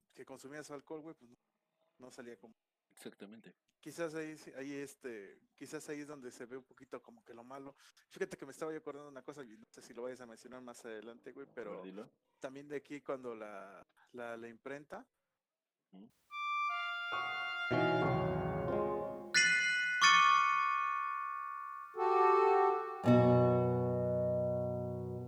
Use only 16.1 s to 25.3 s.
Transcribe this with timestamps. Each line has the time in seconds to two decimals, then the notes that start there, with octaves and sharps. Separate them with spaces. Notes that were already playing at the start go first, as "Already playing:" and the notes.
16.32 D6
16.70 F5
17.12 F#5 C#6 D#6
17.71 B2 E3 C#4 D#4 D#5 E5
18.01 G#1 C#2 F#2 C#5 C#6
18.68 G#3 C4 F4
19.34 F#6 A6 B6 C7 D#7 F#7
20.02 C#6 D6 F6 A6 C#7 D#7
21.96 F#4 G4 A4
23.03 F#2 B2 F#4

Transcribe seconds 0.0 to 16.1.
que consumía su alcohol, güey, pues no, no salía como Exactamente. quizás ahí, ahí este, quizás ahí es donde se ve un poquito como que lo malo. Fíjate que me estaba yo acordando una cosa, y no sé si lo vayas a mencionar más adelante, güey, ver, pero también de aquí cuando la, la, la imprenta,